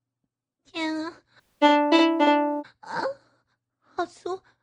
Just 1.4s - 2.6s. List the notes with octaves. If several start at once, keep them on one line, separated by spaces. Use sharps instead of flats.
D4
E4
D4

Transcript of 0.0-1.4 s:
天啊